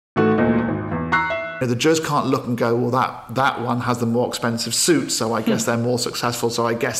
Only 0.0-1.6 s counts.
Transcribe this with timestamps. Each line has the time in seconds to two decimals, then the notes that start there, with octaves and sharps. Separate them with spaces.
0.16 A1 D#3 A3 F#4
0.38 E1 D2 A#2 D#5
0.68 G#1
0.92 E2
1.12 A#5 C#6 E6 F#6 C7
1.30 E5